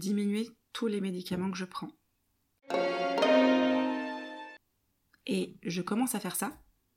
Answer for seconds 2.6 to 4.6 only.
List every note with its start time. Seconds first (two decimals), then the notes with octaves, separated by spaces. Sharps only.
2.70 F3 F#3 C#4 C#5 F5
3.18 C4 D#4 F4 A#4 D#5
3.70 A5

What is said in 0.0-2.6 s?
diminuer tous les médicaments que je prends.